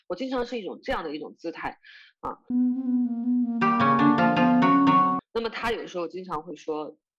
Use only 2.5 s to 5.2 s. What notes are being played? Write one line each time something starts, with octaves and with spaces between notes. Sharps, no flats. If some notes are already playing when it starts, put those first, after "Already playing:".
Already playing: B3
C4
B3
A#3
B3
A#3
G3 A#3 G4
C#3 C#4
D3 D4
F3 F4
F3 B3 F4
F#3 C#4 F#4
F#3 C4 F#4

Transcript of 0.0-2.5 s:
我经常是一种这样的一种姿态啊。